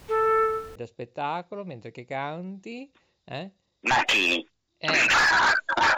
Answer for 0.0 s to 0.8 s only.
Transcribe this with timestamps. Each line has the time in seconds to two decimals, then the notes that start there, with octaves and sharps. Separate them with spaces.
0.08 A4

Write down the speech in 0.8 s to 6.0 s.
da spettacolo mentre che canti, eh? Ma chi? Eh,